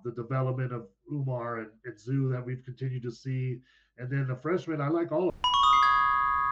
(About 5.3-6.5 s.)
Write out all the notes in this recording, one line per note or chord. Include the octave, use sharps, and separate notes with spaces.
B5
C#6
D#6
C7
G#6